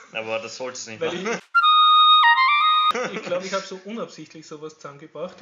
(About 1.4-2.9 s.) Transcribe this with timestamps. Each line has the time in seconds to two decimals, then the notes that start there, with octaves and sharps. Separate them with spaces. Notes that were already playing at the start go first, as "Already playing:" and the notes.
1.55 F6
1.62 D#6
2.23 A#5
2.36 C6
2.48 D6
2.61 D#6